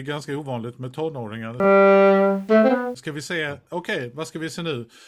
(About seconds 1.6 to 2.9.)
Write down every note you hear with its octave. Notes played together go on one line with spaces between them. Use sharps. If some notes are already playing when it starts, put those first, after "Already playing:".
Already playing: G3
A3
C4
B3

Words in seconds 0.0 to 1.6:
ganska ovanligt med tonåringar.